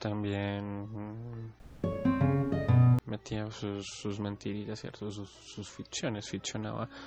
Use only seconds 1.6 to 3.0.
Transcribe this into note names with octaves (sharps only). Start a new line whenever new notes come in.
C#5
C4
C#3
D#5
B2